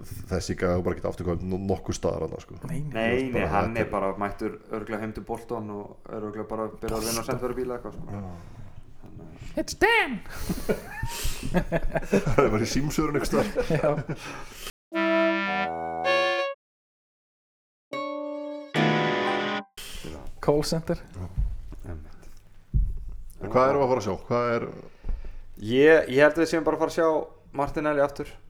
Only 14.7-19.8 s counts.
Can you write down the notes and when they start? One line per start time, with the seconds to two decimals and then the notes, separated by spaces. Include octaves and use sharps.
14.94 G3 E4 E5
15.47 E2 F#5
16.05 F4 C#5
17.93 D4 C#5
18.76 D#3 G#3 A3 B3 D4 F4 F#4
19.25 G5 B5 C6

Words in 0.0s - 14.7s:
þessi gæði bara geta afturkvæmt nokkuð staðar annars sko. nei, nei. Nei, hann er bara mættur örglega heim til Bolton og er örglega bara að byrja að vinna á sendveru bíla eitthvað sko. It's Dan! Það bara í símsörun eitthvað